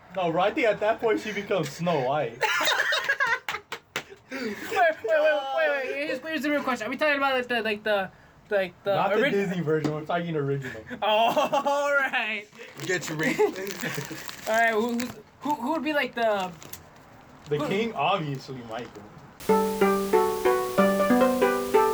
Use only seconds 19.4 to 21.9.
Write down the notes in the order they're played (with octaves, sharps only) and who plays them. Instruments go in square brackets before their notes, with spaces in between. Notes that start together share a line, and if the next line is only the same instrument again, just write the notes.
[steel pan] G3 A4
G3 G4
F#4 A4
F#4 B4
G3 D5
D5
B3
C5
G4 B4
G4 A4